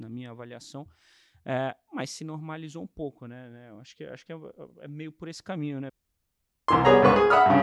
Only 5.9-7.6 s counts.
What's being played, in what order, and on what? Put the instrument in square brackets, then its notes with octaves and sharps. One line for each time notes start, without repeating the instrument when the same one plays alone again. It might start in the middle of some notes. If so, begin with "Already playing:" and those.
[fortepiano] C2 E3 C6
G3 B3 G#4 C#5 A#5
C#2 G#2 B4 C#6
G#4
E5 F#5 B5 D#6 F6
G2 C#3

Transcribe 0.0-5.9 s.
na minha avaliação. É, mas se normalizou um pouco, né? né? Eu acho que, acho que é, é, meio por esse caminho, né,